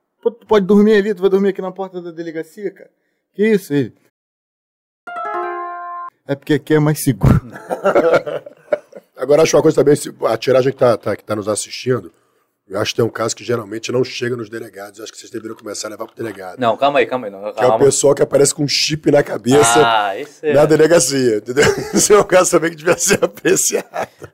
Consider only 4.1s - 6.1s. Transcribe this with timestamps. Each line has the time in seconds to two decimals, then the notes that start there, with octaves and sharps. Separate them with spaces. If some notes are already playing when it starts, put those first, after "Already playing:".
5.07 F5
5.16 E5
5.25 G#4
5.34 F4
5.43 G5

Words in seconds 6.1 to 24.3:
é porque aqui é mais seguro. Agora, acho uma coisa também, a tiragem que tá, tá, que tá nos assistindo, eu acho que tem um caso que geralmente não chega nos delegados. Eu acho que vocês deveriam começar a levar para o delegado. Não, calma aí, calma aí. Não, calma. Que é o pessoal que aparece com um chip na cabeça ah, é... na delegacia. Entendeu? Esse é um caso também que devia ser apreciado.